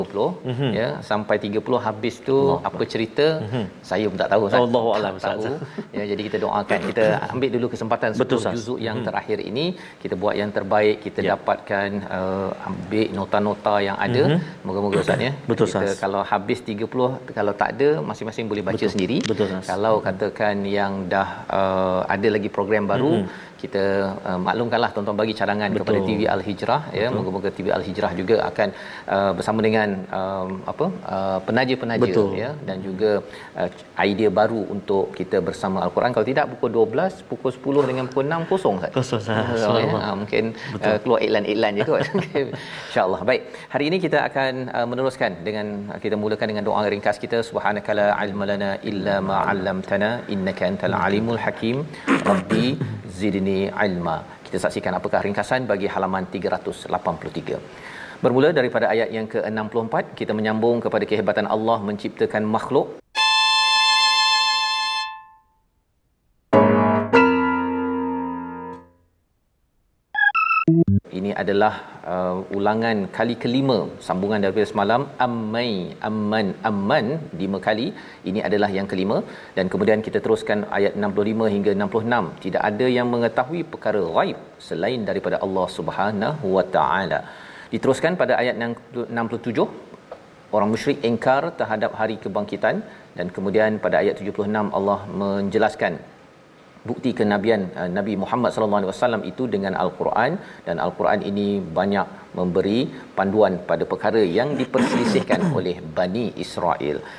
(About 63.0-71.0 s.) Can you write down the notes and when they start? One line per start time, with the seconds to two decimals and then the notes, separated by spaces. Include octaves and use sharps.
63.16 A5 C6
66.53 A#1 G#2 A#3 C#5 B5
67.12 F2 A#4 B5 F6 B6 E7
70.14 G#5
70.35 E6
70.68 E3
70.88 G2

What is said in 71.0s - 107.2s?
Ini adalah uh, ulangan kali kelima sambungan daripada semalam ammai amman amman lima kali. Ini adalah yang kelima dan kemudian kita teruskan ayat 65 hingga 66. Tidak ada yang mengetahui perkara ghaib selain daripada Allah Subhanahu wa taala. Diteruskan pada ayat 67 orang musyrik ingkar terhadap hari kebangkitan dan kemudian pada ayat 76 Allah menjelaskan bukti kenabian uh, Nabi Muhammad sallallahu alaihi wasallam itu dengan al-Quran dan al-Quran ini banyak memberi panduan pada perkara yang diperselisihkan oleh Bani Israel.